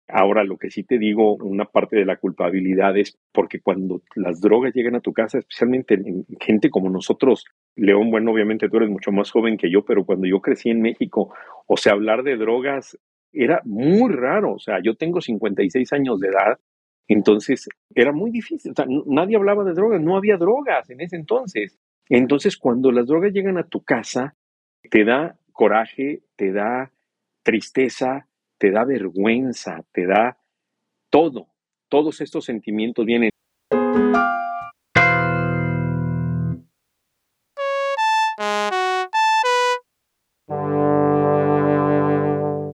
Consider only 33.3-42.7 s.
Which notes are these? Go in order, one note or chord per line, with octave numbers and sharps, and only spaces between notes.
B3 G#4 C5
G#3 B3 G#4
F5 G5 D6 F6
E2 B2 B4 C5 F5
C#5
A5
G#3
F#4
A5
B4
G2 D3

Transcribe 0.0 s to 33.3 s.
Ahora, lo que sí te digo, una parte de la culpabilidad es porque cuando las drogas llegan a tu casa, especialmente en gente como nosotros, León, bueno, obviamente tú eres mucho más joven que yo, pero cuando yo crecí en México, o sea, hablar de drogas era muy raro. O sea, yo tengo 56 años de edad entonces, era muy difícil. O sea, nadie hablaba de drogas, no había drogas en ese entonces. Entonces, cuando las drogas llegan a tu casa, te da coraje, te da tristeza, te da vergüenza, te da todo. Todos estos sentimientos vienen.